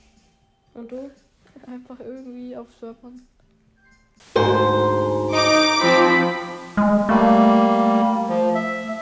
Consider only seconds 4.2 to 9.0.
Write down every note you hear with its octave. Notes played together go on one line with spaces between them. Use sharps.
D2 G#2 C5
D#4 D6
F3 C4 B5
G#3
G3 A3 A#3
F3
E5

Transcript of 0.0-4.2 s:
Und du? Einfach irgendwie auf Servern.